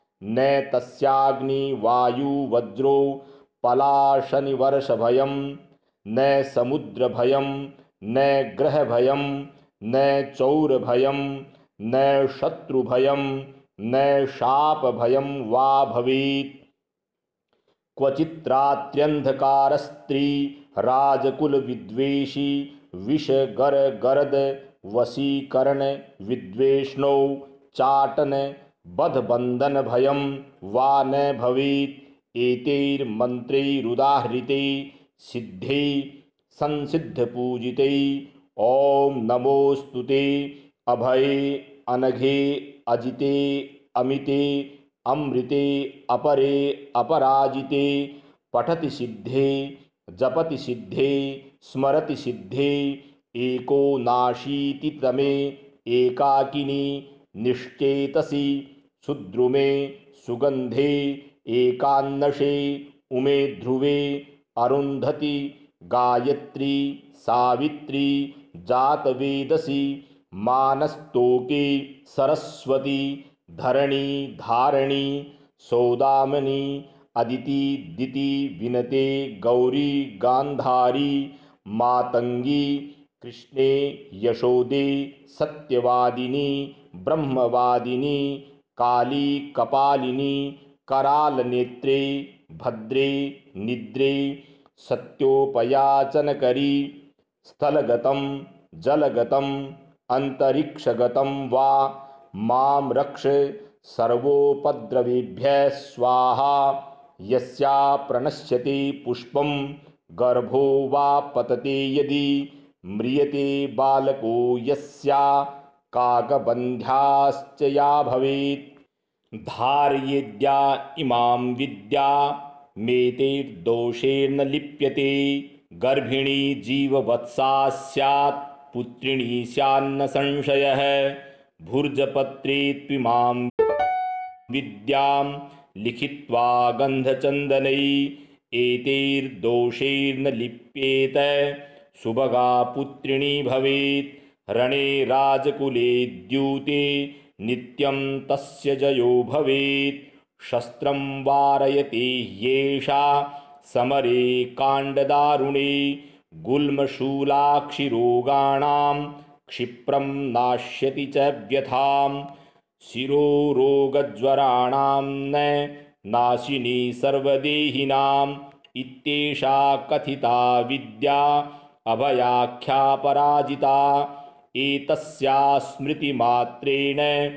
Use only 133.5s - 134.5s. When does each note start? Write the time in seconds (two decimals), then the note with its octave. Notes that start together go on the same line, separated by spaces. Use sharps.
133.59 A4
133.69 D5
133.79 F#5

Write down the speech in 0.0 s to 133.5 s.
न तस्याग्निवायुवज्रो पलाशनिवर्षभयं, न समुद्रभयं, न ग्रहभयं, न चौरभयं, न शत्रुभयं, न शापभयं वा भवेत्। क्वचित्रात्यन्धकारस्त्री राजकुलविद्वेषी विषगरगरद वशीकरण विद्वेष्णौ, चाटन बध बधबंधन भयम वा न भवेत्, एतैर्मन्त्रैरुदाहृते, सिद्धे संसिद्ध संसिद्धपूजिते, ॐ नमोस्तुते अभये अनघे, अजिते, अमिते, अमृते, अपरे, अपराजिते, पठति सिद्धे जपति सिद्धे, स्मरति सिद्धे, एको नाशीति तमे एकाकिनी, निश्चेतसी सुद्रुमे सुगंधे एकान्नशे, उमे ध्रुवे अरुंधति गायत्री, सावित्री, जातवेदसी, मानस्तोके, सरस्वती, धरणी, धारणी, सौदामनी अदिति, दिति, विनते, गौरी गांधारी मातंगी कृष्णे, यशोदे, सत्यवादिनी, ब्रह्मवादिनी, काली, कपालिनी कराल नेत्रे भद्रे, निद्रे, सत्योपयाचनकरी, स्थलगतं जलगतम् अन्तरिक्षगतं वा माँ रक्ष, सर्वोपद्रवेभ्यः स्वाहा। यस्या प्रणश्यते पुष्पं, गर्भो वा पतते यदि, म्रियते बालको यस्या काकबन्ध्याश्च या भवेत्। धारयेद्या इमां विद्या, मेतेर्दोषेण लिप्यते, गर्भिणी जीववत्सा स्यात्, पुत्रिणी स्यान्न संशयः। भुर्जपत्रे त्विमां